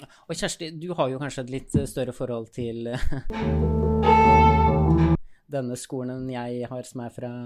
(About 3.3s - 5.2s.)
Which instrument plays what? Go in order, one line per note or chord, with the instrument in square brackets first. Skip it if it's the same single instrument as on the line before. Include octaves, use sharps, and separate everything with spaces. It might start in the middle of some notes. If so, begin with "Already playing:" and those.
Already playing: [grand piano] A3
D#2
A3
A3
[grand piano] A3 [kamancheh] A4
[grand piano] D#2
D#2
D#2
E3